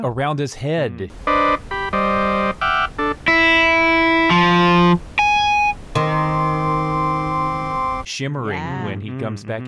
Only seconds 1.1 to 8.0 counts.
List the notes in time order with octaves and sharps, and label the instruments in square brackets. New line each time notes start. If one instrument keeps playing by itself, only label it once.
[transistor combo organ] D4 B4 C5 D5 D#5
G4 B5
G3 C5 D5 D#5
E5 F#5 G5 D6 F6
D4 A4
[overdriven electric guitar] E4
F3
G#5
[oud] D#3 [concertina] C4 C6 D6